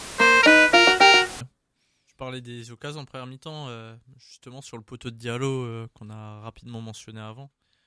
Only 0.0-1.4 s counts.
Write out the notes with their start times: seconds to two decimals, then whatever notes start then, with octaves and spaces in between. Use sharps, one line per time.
0.19 A#3 C5
0.43 A#4
0.46 D#4 B4
0.73 F4 A#4
0.87 F#4
1.00 G4 A#4
1.14 F#4